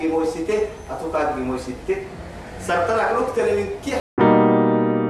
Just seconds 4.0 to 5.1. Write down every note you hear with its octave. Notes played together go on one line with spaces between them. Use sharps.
B2 G3 A#3 D#4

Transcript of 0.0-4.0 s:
جموسيتي أتو كاك جموسيتي سرطنك نكتن من كي